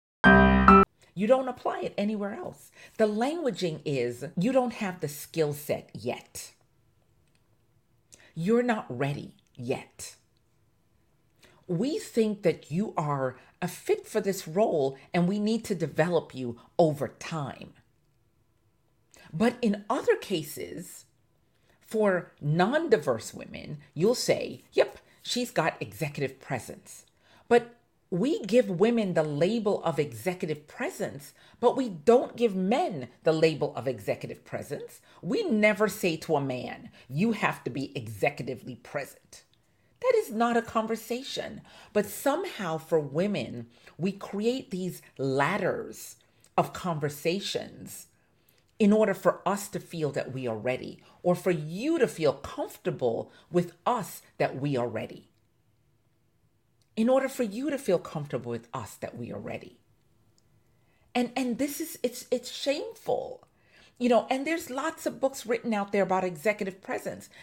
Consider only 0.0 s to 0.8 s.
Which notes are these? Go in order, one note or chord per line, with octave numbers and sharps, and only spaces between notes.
C2 G6
G3 E6